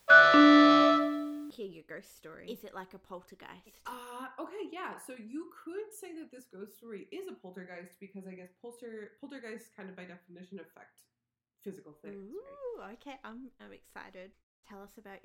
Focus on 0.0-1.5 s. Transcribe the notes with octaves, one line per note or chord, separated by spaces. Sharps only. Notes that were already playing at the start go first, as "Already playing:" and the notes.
D5 E5 F#6
D4